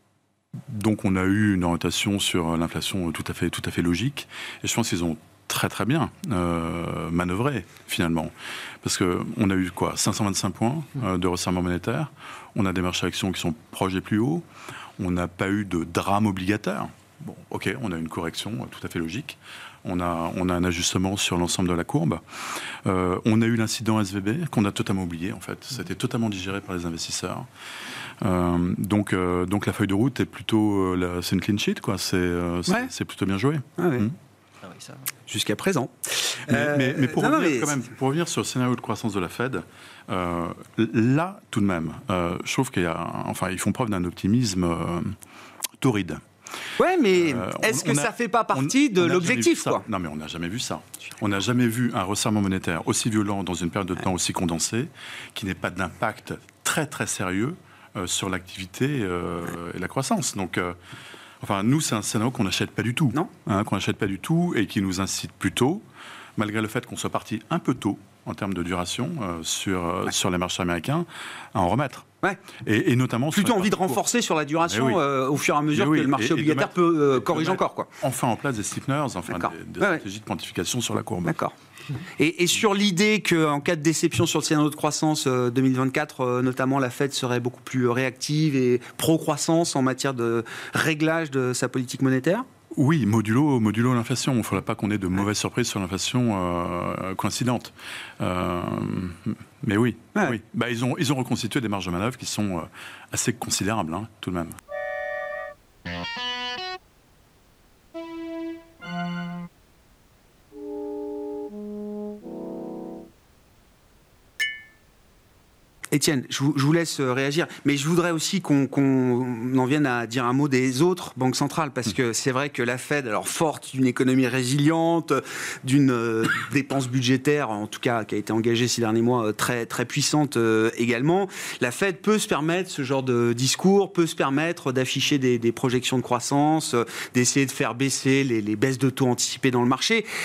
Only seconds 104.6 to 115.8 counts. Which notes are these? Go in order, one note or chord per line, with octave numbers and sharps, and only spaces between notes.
D5 D#5 F#5 D6
F2
A#4
B3
F#4
E4
F3 F5 F#6
D4 G#4
G#3
D#3 F#3 A3 B3 E4
A6 C7 C#7 F#7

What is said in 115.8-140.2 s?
Étienne, je vous, laisse euh, réagir, mais je voudrais aussi qu'on en vienne à dire un mot des autres banques centrales, parce mm. que c'est vrai que la Fed, alors forte d'une économie résiliente, d'une euh, dépense budgétaire, en tout cas qui a été engagée ces derniers mois, très, très puissante également, la Fed peut se permettre ce genre de discours, peut se permettre d'afficher des, projections de croissance, d'essayer de faire baisser les, les baisses de taux anticipées dans le marché,